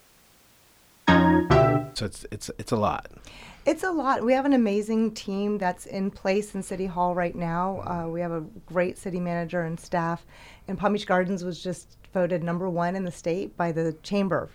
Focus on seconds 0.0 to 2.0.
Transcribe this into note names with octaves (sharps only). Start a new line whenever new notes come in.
F2 F3 C#4 D#4 A#5 G#6
C#2 B2 D3 G4 E5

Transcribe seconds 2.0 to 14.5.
So it's it's it's a lot. It's a lot. We have an amazing team that's in place in City Hall right now. Uh, we have a great city manager and staff. And Palm Beach Gardens was just voted number one in the state by the Chamber